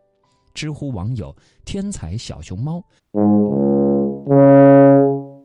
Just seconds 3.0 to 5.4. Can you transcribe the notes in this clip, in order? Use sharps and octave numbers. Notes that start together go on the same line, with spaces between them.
G#2
C#2
C#3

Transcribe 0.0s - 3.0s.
知乎网友“天才小熊猫”